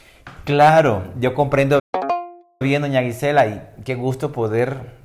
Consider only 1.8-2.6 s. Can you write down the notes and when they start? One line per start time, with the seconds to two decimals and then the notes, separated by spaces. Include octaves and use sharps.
1.94 F#3
2.02 C#3
2.09 F4